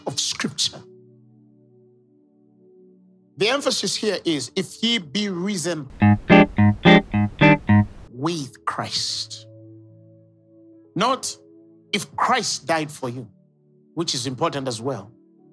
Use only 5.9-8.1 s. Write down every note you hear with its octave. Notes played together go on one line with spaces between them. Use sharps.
G#2
F3 G#3 D4 G4
G#2
F3 G#3 D4 G4
G#2
D#3 G3 D4
G#2